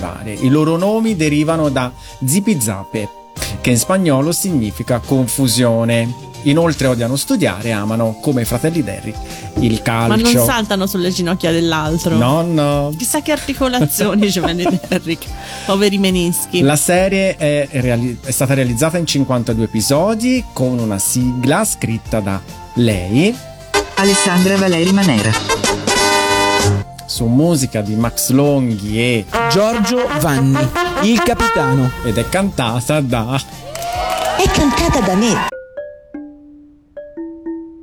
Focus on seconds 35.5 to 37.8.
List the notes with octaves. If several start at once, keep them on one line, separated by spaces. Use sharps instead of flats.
C5
D5
D4
D5
E4
E4